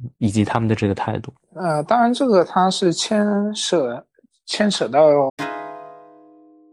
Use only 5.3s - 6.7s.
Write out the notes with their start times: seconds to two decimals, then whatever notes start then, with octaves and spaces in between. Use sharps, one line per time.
5.39 D#4 F4 G#4 B4 D#5 E5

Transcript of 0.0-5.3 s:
以及他们的这个态度。呃，当然这个它是牵涉。牵扯到